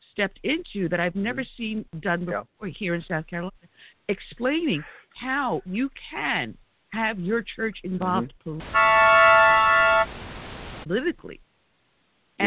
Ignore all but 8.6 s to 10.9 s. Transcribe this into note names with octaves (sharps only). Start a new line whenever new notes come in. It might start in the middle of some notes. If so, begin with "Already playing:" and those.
E5 A5 C#6 F6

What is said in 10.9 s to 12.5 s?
politically yes.